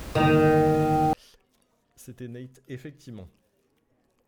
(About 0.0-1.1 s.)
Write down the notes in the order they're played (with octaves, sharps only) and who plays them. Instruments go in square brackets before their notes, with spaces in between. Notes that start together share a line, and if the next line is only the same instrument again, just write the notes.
[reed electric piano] G2 D3 G3 A#3 [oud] D#3